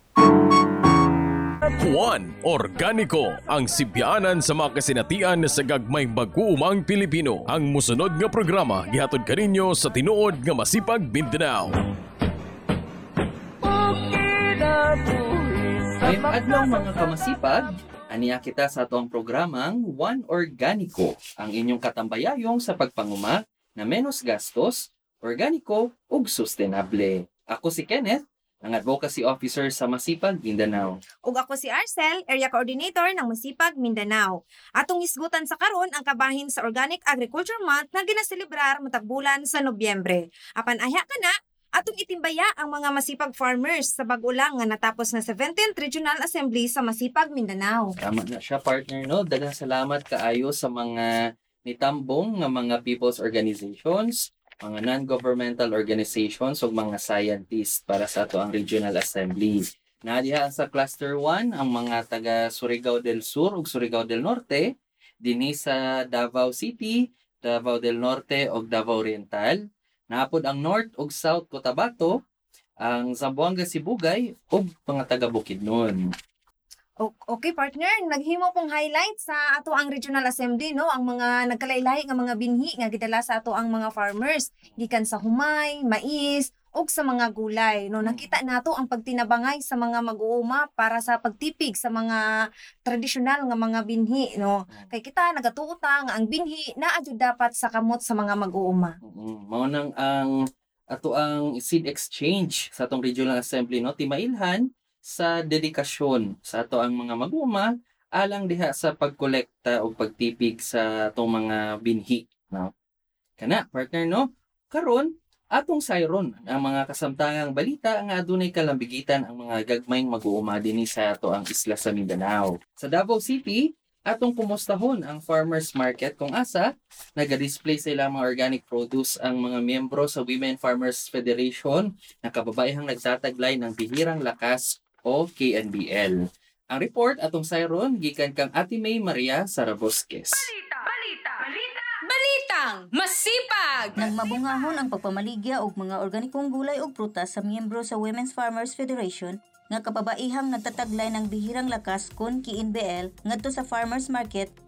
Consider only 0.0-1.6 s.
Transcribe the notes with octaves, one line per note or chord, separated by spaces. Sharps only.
G2 D3 F#3 A3 E4 C#6
C#6
E2 C#3 E3 C#6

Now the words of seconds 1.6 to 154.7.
Juan Organiko ang sibyanan sa mga kasinatian sa gagmay mag-uumang Pilipino. Ang musunod nga programa gihatod kaninyo sa tinuod nga masipag Mindanao. Ngayong adlaw mga kamasipag, aniya kita sa atong programang One Organico, ang inyong katambayayong sa pagpanguma na menos gastos, organiko ug sustainable. Ako si Kenneth, ang advocacy officer sa Masipag, Mindanao. Ug ako si Arcel, area coordinator ng Masipag, Mindanao. Atong isgutan sa karon ang kabahin sa Organic Agriculture Month na ginaselebrar matag bulan sa Nobyembre. Apan ahya ka na, atong itimbaya ang mga masipag farmers sa bagulang nga natapos na 17th Regional Assembly sa Masipag, Mindanao. Tama na siya partner no. Daghang salamat kaayo sa mga nitambong nga mga people's organizations, mga non-governmental organizations ug mga scientists para sa ato ang Regional Assembly. Nadiha sa Cluster 1 ang mga taga Surigao del Sur ug Surigao del Norte, dinhi sa Davao City, Davao del Norte ug Davao Oriental. Naapod ang North ug South Cotabato, ang Zamboanga Sibugay ug mga taga Bukidnon. Okay partner, naghimo pong highlight sa ato ang Regional Assembly no? Ang mga nagkalaylay nga mga binhi nga gidala sa ato ang mga farmers. Gikan sa humay, mais ug sa mga gulay no? Nakita nato ang pagtinabangay sa mga mag-uuma para sa pagtipig sa mga tradisyonal nga mga binhi no? Kay kita nagatuota nga ang binhi naa jud dapat sa kamot sa mga mag-uuma. Mm, mao nang ang ato ang seed exchange sa atong regional assembly no? Timailhan sa dedikasyon. Sa ato ang mga maguma alang diha sa pagkolekta o pagtipig sa atong mga binhi no? Kana partner no? Karon atong sayron ang mga kasamtangang balita nga adunay kalambigitan ang mga gagmayng mag-uuma dinhi sa ato ang isla sa Mindanao. Sa Davao City atong kumustahon ang farmers market kung asa naga-display sa ilang mga organic produce ang mga miyembro sa Women Farmers Federation. Na kababaihang nagtataglay ng bihirang lakas o KNBL. Ang report atong sayron gikan kang Ate May Maria Sarabosques. Balitang masipag! Nagmabungahon ang pagpamaligya og mga organikong gulay ug prutas sa miyembro sa Women's Farmers Federation nga kababaihang nagtataglay ng bihirang lakas kon KNBL ngadto sa farmers market